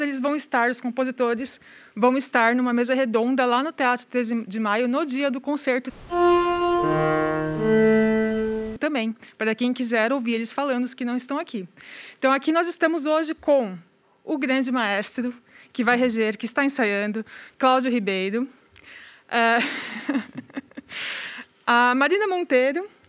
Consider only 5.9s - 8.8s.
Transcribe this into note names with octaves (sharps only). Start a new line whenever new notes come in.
F4
D#3
A3